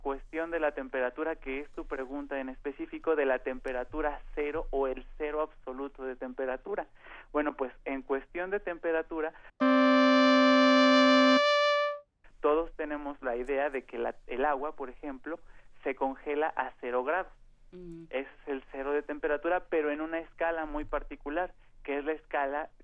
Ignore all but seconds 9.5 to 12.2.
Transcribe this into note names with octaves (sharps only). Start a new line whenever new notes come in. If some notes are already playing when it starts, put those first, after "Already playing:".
C4 D5